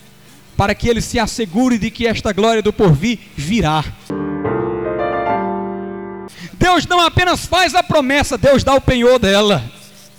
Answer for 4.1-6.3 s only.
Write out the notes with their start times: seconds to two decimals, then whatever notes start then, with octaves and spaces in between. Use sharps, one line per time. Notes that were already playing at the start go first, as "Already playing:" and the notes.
Already playing: D#2 D3 G3 A#3 D4
4.44 C2 A#2 A3
4.85 C5 D#5
4.98 D5 F5
5.12 D5 F5
5.26 A#2 G3 F5 A5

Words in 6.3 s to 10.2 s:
Deus não apenas faz a promessa, Deus dá o penhor dela.